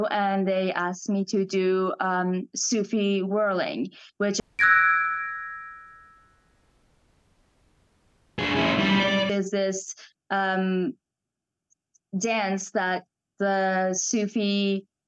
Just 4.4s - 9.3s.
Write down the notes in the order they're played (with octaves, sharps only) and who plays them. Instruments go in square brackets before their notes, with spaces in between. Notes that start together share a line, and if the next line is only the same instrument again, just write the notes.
[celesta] E6 F#6 G#6 A#6 D7
[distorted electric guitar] D4 G#4
C#4 E4
G3
D5